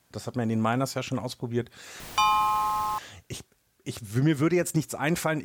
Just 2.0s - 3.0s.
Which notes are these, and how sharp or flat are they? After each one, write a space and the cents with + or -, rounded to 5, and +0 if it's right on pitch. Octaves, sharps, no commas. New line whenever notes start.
G#5 +40 C6 +15 D#6 +40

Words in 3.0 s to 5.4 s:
Ich, ich, mir würde jetzt nichts einfallen.